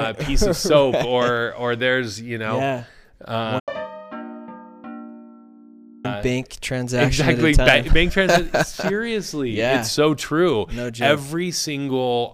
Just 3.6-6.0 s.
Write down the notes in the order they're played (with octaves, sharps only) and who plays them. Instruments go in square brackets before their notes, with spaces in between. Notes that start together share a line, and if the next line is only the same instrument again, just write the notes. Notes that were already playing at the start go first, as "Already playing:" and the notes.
[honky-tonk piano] D5
[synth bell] G3 [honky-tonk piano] D#5
[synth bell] A#3 D4 F4
G3
A#3 D4